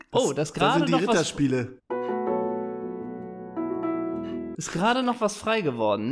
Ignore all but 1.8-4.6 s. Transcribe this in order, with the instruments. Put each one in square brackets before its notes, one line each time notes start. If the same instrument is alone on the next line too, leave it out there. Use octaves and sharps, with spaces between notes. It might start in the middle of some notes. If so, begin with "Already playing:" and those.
[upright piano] B2 F#4 B4
A3 F#4 B4
B1 A4 C#5
B1
A3
B1
B1
B1
B2
B2 E4
B1 F#4
E4
B1
E1
B2